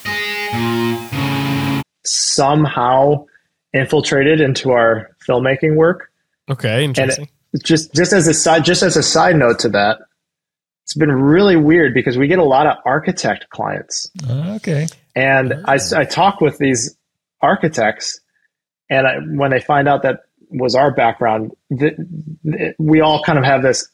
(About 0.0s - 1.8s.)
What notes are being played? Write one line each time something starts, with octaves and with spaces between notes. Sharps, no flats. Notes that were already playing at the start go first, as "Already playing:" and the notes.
G#4 D#5
A#2
A2 C#3